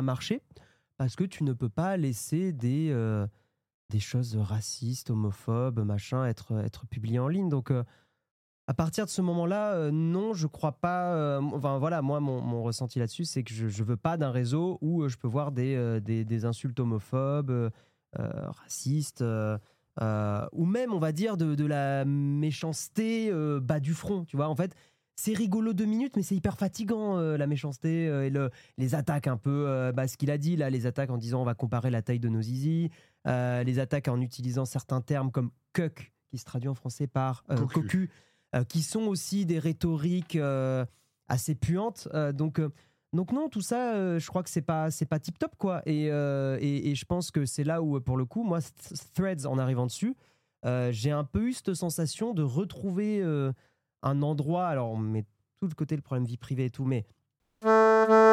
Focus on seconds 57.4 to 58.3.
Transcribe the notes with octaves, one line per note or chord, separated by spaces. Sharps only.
A3
A3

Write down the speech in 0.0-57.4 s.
marcher parce que tu ne peux pas laisser des, euh, des choses racistes, homophobes, machin, être, être publiées en ligne. Donc, à partir de ce moment-là, euh, non, je crois pas. Euh, enfin voilà, moi mon, ressenti là-dessus, c'est que je, je veux pas d'un réseau où euh, je peux voir des, des, insultes homophobes, raciste. ou même, on va dire, de, de la méchanceté bas du front, tu vois. En fait, c'est rigolo deux minutes, mais c'est hyper fatigant la méchanceté et le, les attaques un peu, bah, ce qu'il a dit là, les attaques en disant on va comparer la taille de nos zizi, les attaques en utilisant certains termes comme cuck, qui se traduit en français par cocu, qui sont aussi des rhétoriques assez puantes. donc donc non, tout ça, euh, je crois que c'est pas c'est pas tip top quoi. Euh, et, et, je pense que c'est là où pour le coup, moi, Threads en arrivant dessus, euh, j'ai un peu eu cette sensation de retrouver un endroit. Alors on met tout le côté le problème vie privée et tout, mais